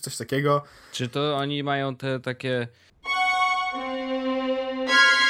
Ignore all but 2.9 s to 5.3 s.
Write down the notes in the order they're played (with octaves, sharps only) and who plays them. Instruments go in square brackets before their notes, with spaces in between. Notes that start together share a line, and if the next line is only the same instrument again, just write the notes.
[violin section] F#5 C#6
C4
C6 F6 G#6 B6 C#7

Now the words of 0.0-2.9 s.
coś takiego. Czy to oni mają te takie,